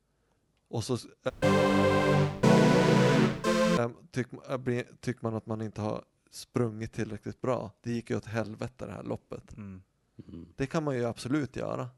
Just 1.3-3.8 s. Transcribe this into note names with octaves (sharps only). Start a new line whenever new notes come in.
G2 D3 G3 C5
C3 D#3 F#3 A3 B4
F3 A3 C5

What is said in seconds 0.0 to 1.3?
Och så